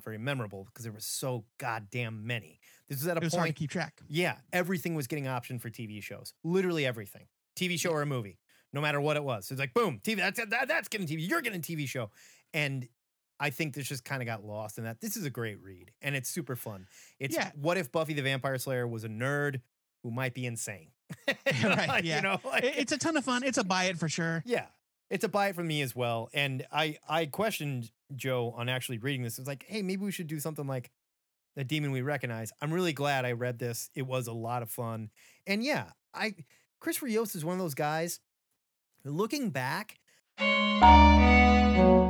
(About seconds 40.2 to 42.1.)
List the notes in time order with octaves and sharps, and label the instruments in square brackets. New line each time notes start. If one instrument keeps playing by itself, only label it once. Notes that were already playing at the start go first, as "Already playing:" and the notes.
[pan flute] G#3 [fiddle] C#5 C6
[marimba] D2 A#5 [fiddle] D5
[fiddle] B3 F#5
[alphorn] F#3 [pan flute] A#3